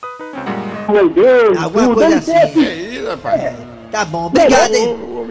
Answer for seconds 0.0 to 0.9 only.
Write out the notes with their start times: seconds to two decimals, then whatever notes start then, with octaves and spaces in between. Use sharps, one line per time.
0.03 B4 D#6
0.19 D#4 B4
0.33 C#2 C4 C#4
0.46 F#2 A#2 G3 G#3 F#5
0.72 G1 G#3 D#5